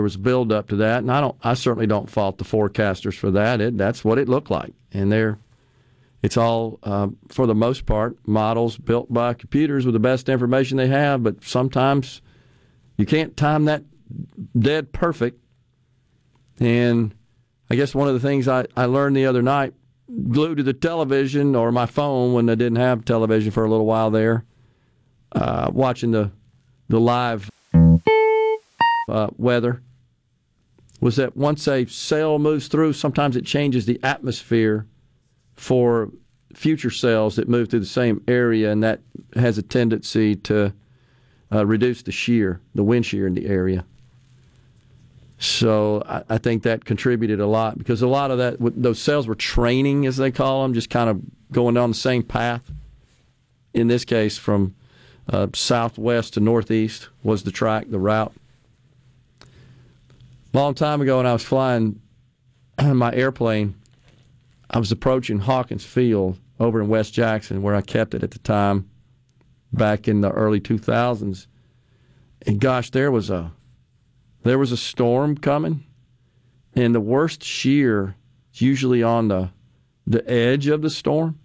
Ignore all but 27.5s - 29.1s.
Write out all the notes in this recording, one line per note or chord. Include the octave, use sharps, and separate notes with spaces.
E2
A4
A#5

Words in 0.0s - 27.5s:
was build up to that, and I don't. I certainly don't fault the forecasters for that. It, that's what it looked like, and they're. It's all, uh, for the most part, models built by computers with the best information they have. But sometimes you can't time that dead perfect. And I guess one of the things I, I learned the other night, glued to the television or my phone when I didn't have television for a little while there, uh, watching the the live